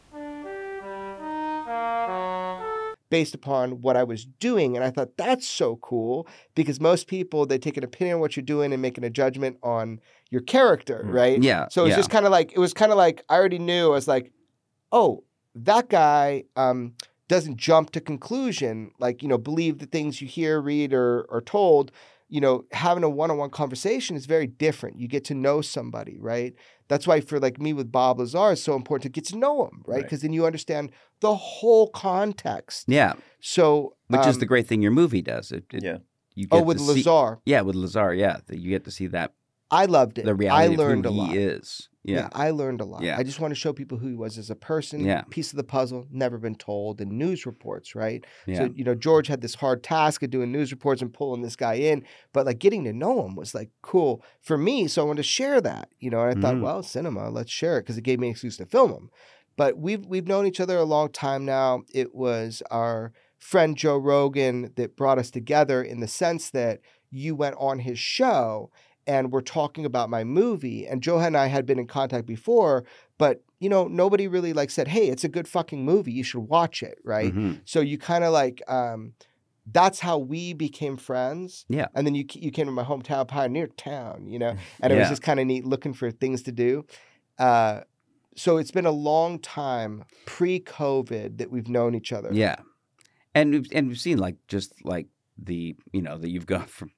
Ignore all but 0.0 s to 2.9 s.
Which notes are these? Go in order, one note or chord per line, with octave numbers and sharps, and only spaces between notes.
D4
G4
G3
D#4
A#3
F#3
A4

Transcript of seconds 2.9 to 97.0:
based upon what I was doing. And I thought that's so cool because most people they take an opinion on what you're doing and making a judgment on your character, Mm. right? Yeah, So it's yeah. just kind of like it was kind of like I already knew. I was like, oh, that guy um, doesn't jump to conclusion, like you know, believe the things you hear, read, or or told. You know, having a one-on-one conversation is very different. You get to know somebody, right? That's why for like me with Bob Lazar, it's so important to get to know him, right? Right. Because then you understand the whole context. yeah, So, which is um, the great thing your movie does. It, it- Yeah. You oh with to see- Lazar, yeah, with Lazar. Yeah, you get to see that I loved it. the reality I learned of a who lot. he is. Yeah. I learned a lot. Yeah. I just want to show people who he was as a person. Yeah. Piece of the puzzle, never been told in news reports, right? Yeah. So, you know, George had this hard task of doing news reports and pulling this guy in, but like getting to know him was like cool for me. So I wanted to share that, you know, and I thought, Mhm. well, cinema, let's share it because it gave me an excuse to film him. But we've we've known each other a long time now. It was our friend Joe Rogan that brought us together in the sense that you went on his show and we're talking about my movie. And Joe and I had been in contact before, but you know, nobody really like said, "Hey, it's a good fucking movie. You should watch it." Right? Mhm. So you kind of like um, that's how we became friends. Yeah. And then you you came to my hometown, Pioneer Town, you know, and it was just kind of neat looking for things to do. Uh, so it's been a long time pre-COVID that we've known each other. Yeah, and we've and we've seen like just like the you know that you've gone from